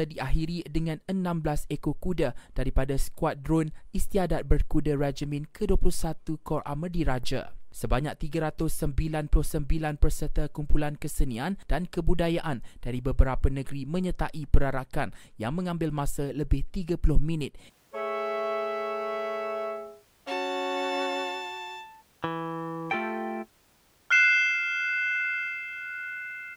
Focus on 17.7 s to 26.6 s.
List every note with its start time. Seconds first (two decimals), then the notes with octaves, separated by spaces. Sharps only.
17.94 A3 G#4 C#5 E5
20.27 C#4 F#4 A5
22.24 E3
22.91 A3 F4 G4 A4 G5
24.10 F6 F#6 C7 E7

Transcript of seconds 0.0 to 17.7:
diakhiri dengan 16 ekor kuda daripada skuadron istiadat berkuda Regimen ke-21 Kor Armada Diraja. Sebanyak 399 peserta kumpulan kesenian dan kebudayaan dari beberapa negeri menyertai perarakan yang mengambil masa lebih 30 minit